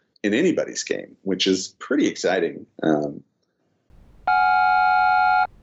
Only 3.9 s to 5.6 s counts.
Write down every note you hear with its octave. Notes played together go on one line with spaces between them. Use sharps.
F#5 G#5 F6